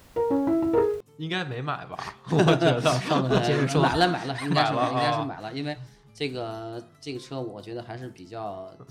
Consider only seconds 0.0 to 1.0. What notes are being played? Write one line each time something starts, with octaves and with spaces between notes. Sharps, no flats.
A#4
C#4
E4
E4
A#4
G#4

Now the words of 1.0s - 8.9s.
应该没买吧？我觉得邵总接着说。买了买了，应该是应该是买了，因为。这个这个车我觉得还是比较，